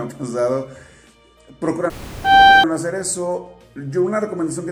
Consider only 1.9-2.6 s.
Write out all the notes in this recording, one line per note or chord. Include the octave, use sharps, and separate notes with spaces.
G5